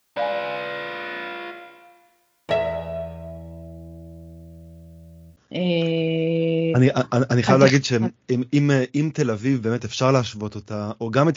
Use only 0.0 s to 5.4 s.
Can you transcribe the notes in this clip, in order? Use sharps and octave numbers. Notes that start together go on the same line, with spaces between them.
F4 B4 D5 F5 G#5
E2 E5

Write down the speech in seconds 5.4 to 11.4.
אה, אני, אני, אני חייב להגיד שאם תל אביב באמת אפשר להשוות אותה, או גם את